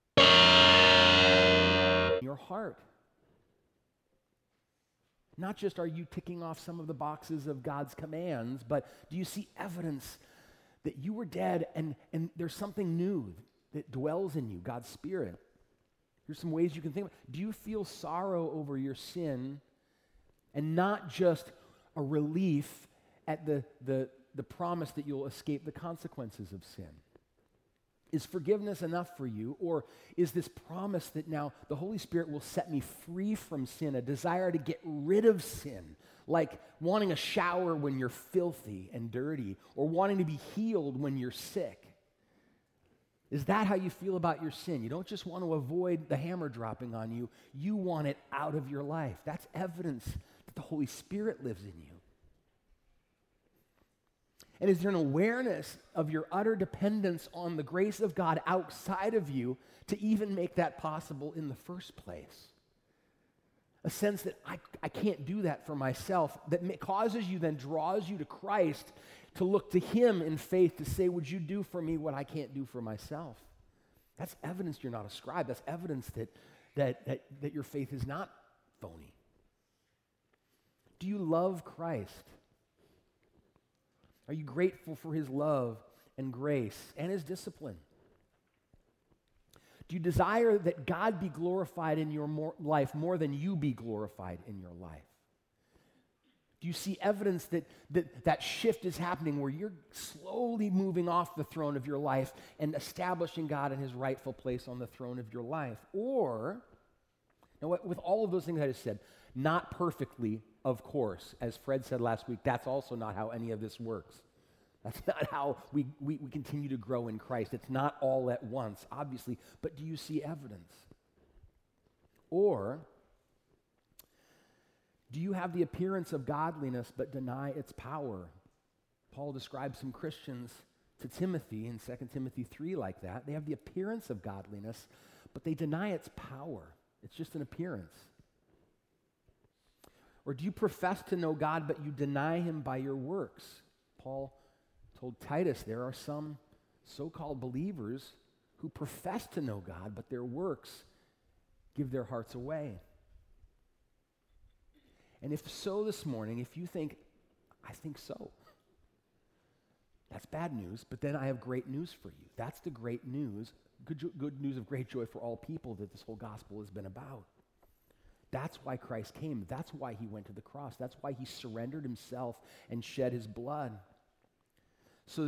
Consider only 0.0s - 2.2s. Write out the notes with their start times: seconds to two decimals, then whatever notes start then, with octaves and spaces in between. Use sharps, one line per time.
0.18 A#4 C#5